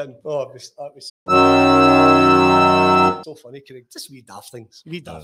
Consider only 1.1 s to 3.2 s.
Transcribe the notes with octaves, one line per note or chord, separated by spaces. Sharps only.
F#2 D#3 F#3 E6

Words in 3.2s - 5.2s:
so funny. Just wee daft things, wee daft